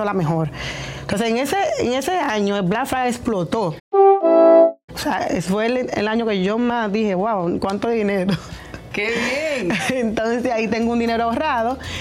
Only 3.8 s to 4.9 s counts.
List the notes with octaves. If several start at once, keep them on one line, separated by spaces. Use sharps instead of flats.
G4
A3 C#4 E4 G4 E5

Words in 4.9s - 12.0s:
O sea, fue el, el año que yo más dije, wow, ¿cuánto dinero? ¡Qué bien! Entonces, ahí tengo un dinero ahorrado.